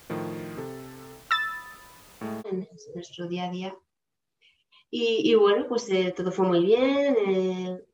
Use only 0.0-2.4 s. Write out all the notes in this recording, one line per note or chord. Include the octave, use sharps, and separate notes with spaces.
A2 D#3 F3
C3 A4
B5 D#6 E6 A6
A2 G#3 A3